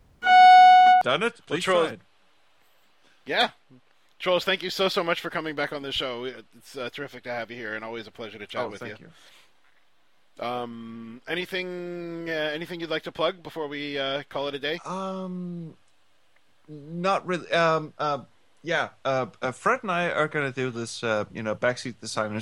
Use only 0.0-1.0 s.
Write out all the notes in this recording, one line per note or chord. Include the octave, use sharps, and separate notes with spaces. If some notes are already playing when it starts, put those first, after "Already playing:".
F#5